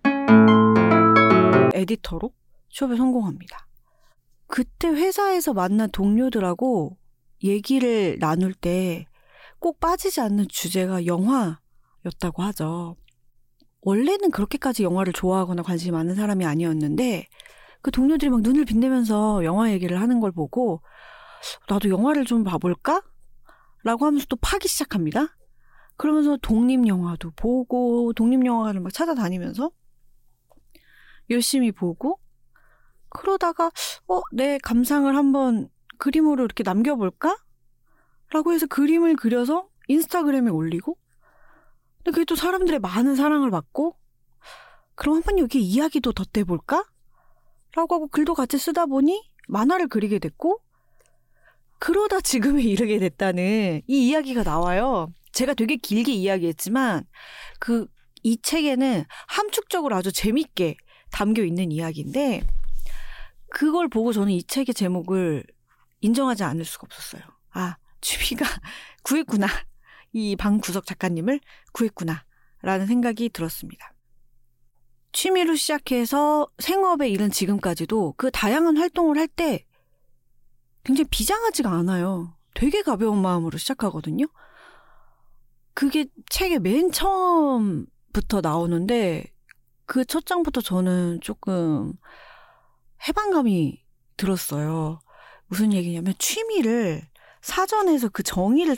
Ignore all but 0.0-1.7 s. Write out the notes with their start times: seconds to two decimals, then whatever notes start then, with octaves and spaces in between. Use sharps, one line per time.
0.05 C#4
0.28 A2
0.48 C6
0.76 F2
0.91 E4
1.16 C#5
1.30 F#2
1.53 C3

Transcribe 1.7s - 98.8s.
에디터로 취업에 성공합니다. 그때 회사에서 만난 동료들하고 얘기를 나눌 때꼭 빠지지 않는 주제가 영화였다고 하죠. 원래는 그렇게까지 영화를 좋아하거나 관심이 많은 사람이 아니었는데 그 동료들이 막 눈을 빛내면서 영화 얘기를 하는 걸 보고 나도 영화를 좀 봐볼까? 라고 하면서 또 파기 시작합니다. 그러면서 독립영화도 보고 독립영화를 막 찾아다니면서 열심히 보고 그러다가 어, 내 감상을 한번 그림으로 이렇게 남겨볼까? 라고 해서 그림을 그려서 인스타그램에 올리고 근데 그게 또 사람들의 많은 사랑을 받고 그럼 한번 여기 이야기도 덧대볼까? 라고 하고 글도 같이 쓰다 보니 만화를 그리게 됐고 그러다 지금에 이르게 됐다는 이 이야기가 나와요. 제가 되게 길게 이야기했지만 그이 책에는 함축적으로 아주 재밌게 담겨 있는 이야기인데 그걸 보고 저는 이 책의 제목을 인정하지 않을 수가 없었어요. 아, 취미가 구했구나. 이 방구석 작가님을 구했구나. 라는 생각이 들었습니다. 취미로 시작해서 생업에 이른 지금까지도 그 다양한 활동을 할때 굉장히 비장하지가 않아요. 되게 가벼운 마음으로 시작하거든요. 그게 책의 맨 처음부터 나오는데 그첫 장부터 저는 조금 해방감이 들었어요. 무슨 얘기냐면 취미를 사전에서 그 정의를